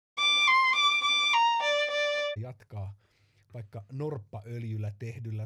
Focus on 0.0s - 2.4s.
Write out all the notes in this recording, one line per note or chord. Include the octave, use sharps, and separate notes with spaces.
D6
C6
D6
D6
A#5
D5
D5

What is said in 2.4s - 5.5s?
jatkaa vaikka norppaöljyllä tehdyllä